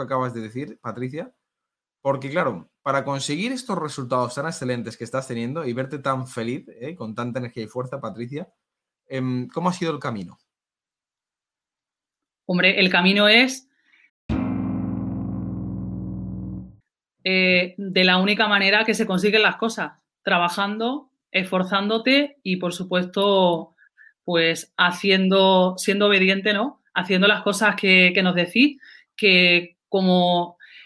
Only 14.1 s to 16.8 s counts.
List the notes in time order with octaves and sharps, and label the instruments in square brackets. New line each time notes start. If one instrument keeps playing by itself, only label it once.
[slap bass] B1 G#2 A#3 C4